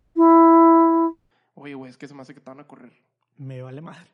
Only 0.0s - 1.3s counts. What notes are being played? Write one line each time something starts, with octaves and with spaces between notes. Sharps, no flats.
E4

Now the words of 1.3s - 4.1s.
Oye, güey, es que se me hace que te van a correr. Me vale madre.